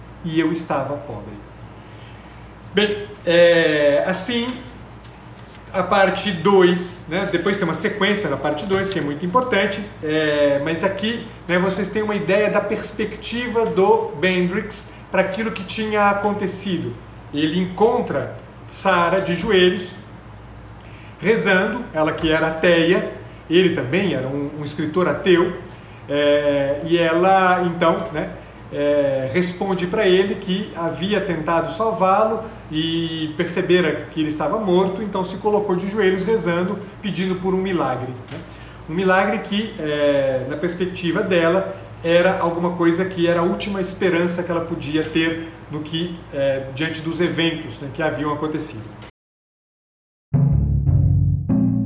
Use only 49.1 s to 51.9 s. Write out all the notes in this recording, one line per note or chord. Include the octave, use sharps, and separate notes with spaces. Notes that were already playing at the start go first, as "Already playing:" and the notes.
C#3 E3 B3
C#2 G#2
A1 F#2 C#3
A#2 F3 G#3 C4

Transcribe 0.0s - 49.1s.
e eu estava pobre. Bem, é, assim, a parte 2, né, depois tem uma sequência na parte 2 que é muito importante, é, mas aqui né, vocês têm uma ideia da perspectiva do Bendrix para aquilo que tinha acontecido. Ele encontra Sara de joelhos, rezando, ela que era ateia, ele também era um, um escritor ateu, é, e ela então né, é, responde para ele que havia tentado salvá-lo e percebera que ele estava morto, então se colocou de joelhos rezando, pedindo por um milagre. Né? Um milagre que, é, na perspectiva dela, era alguma coisa que era a última esperança que ela podia ter no que é, diante dos eventos né, que haviam acontecido.